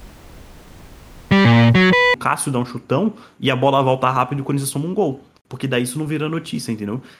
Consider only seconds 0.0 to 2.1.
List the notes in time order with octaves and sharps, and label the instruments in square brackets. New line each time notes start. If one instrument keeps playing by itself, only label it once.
[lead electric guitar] G3
A#2
F#3
B4